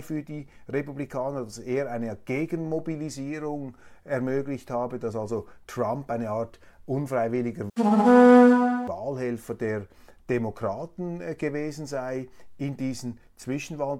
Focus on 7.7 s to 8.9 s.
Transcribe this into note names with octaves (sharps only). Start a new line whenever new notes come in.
A#3
G#3
A3
G#3
B3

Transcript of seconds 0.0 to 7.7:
für die Republikaner, dass er eine Gegenmobilisierung ermöglicht habe, dass also Trump eine Art unfreiwilliger